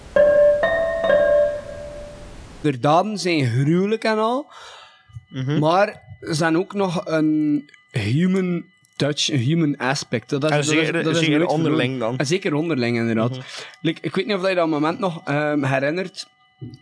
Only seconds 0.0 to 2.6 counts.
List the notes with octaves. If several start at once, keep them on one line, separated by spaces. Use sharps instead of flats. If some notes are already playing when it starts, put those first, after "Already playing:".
D5
E5
E5
D5